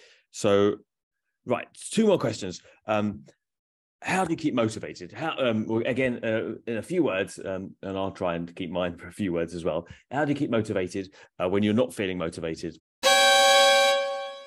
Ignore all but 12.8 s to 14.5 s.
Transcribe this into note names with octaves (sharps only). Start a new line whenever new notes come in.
C#5 G5